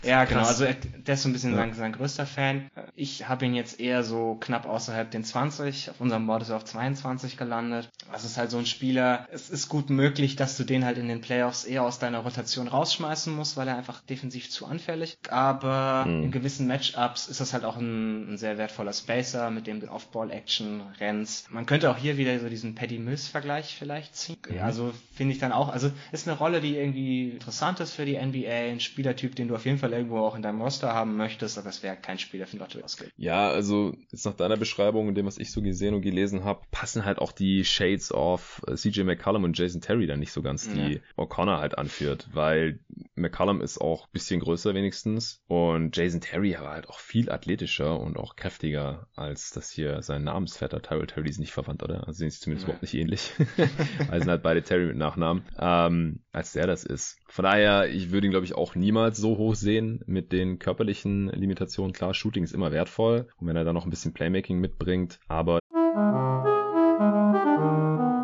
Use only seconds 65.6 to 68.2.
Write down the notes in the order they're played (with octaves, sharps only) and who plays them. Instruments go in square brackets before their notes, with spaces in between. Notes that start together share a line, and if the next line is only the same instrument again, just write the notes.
[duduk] E4
G#3
C3
G#4
E4
G#3
G#3
G4
D4
D#3
B3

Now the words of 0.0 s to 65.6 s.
Ja, genau. Also er, der ist so ein bisschen ja. sein, sein größter Fan. Ich habe ihn jetzt eher so knapp außerhalb den 20. Auf unserem Board ist er auf 22 gelandet. Das ist halt so ein Spieler. Es ist gut möglich, dass du den halt in den Playoffs eher aus deiner Rotation rausschmeißen musst, weil er einfach defensiv zu anfällig. Aber mhm. in gewissen Matchups ist das halt auch ein, ein sehr wertvoller Spacer, mit dem du Off-Ball-Action rennst. Man könnte auch hier wieder so diesen Paddy Mills-Vergleich vielleicht ziehen. Mhm. Also finde ich dann auch, also ist eine Rolle, die irgendwie interessant ist für die NBA. Ein Spielertyp, den du auf jeden Fall irgendwo auch in deinem Roster haben möchtest, aber es wäre kein Spieler für Lottery ausgeht. Ja, also jetzt nach deiner Beschreibung und dem, was ich so gesehen und gelesen habe, passen halt auch die Shades of äh, CJ McCollum und Jason Terry dann nicht so ganz, die ja. O'Connor halt anführt, weil McCollum ist auch bisschen größer wenigstens und Jason Terry war halt auch viel athletischer und auch kräftiger als das hier sein Namensvetter Tyrell Terry ist nicht verwandt, oder? Also sehen sie zumindest ja. überhaupt nicht ähnlich. also sind halt beide Terry mit Nachnamen, ähm, als der das ist. Von daher, ich würde ihn glaube ich auch nie niemals so hoch sehen mit den körperlichen Limitationen. Klar, Shooting ist immer wertvoll und wenn er da noch ein bisschen Playmaking mitbringt, aber